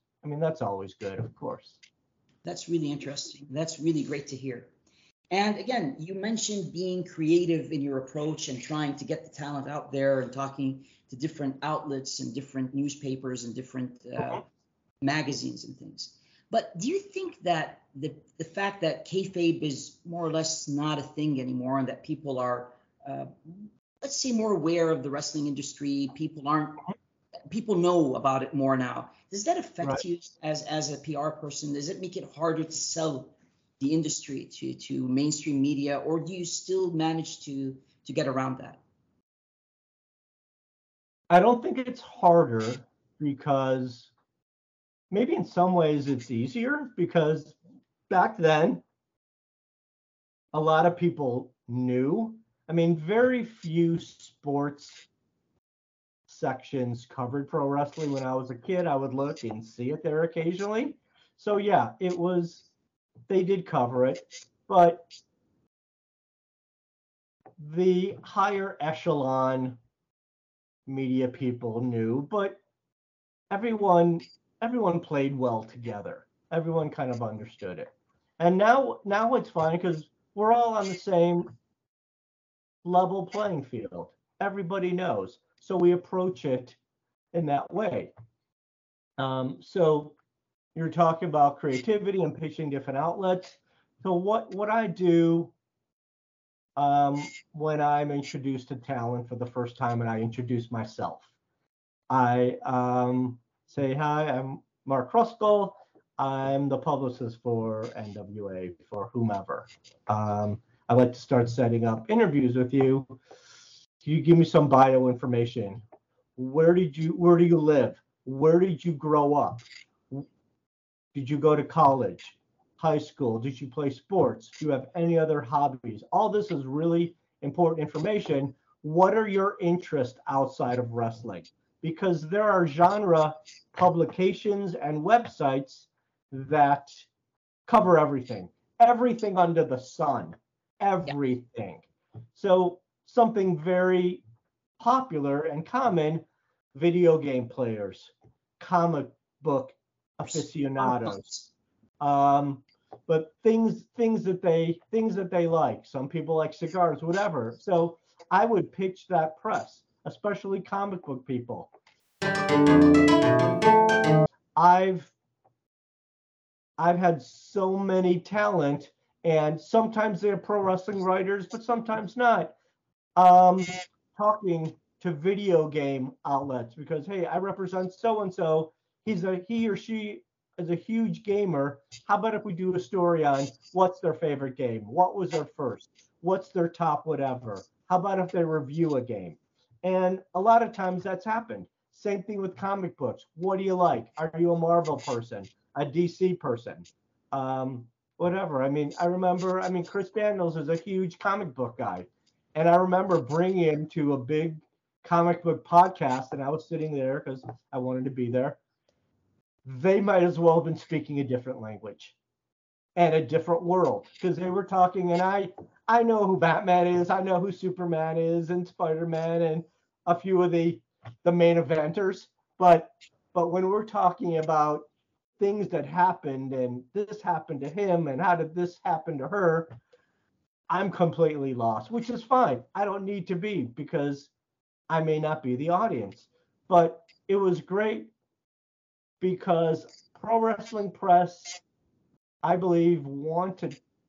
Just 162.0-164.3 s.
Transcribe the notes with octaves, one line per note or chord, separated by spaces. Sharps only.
G3
D5
D3
F2
D5
E5
E4
B2
F3
A3
G5
D#3